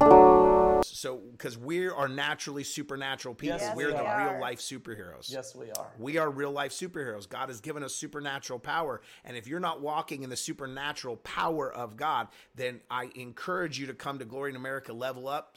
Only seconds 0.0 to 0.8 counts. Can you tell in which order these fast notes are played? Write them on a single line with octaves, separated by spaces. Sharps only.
D4 A3 F#3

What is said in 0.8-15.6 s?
So because we are naturally supernatural people, yes, we're we the are. real life superheroes. Yes, we are. We are real life superheroes. God has given us supernatural power, and if you're not walking in the supernatural power of God, then I encourage you to come to Glory in America Level Up.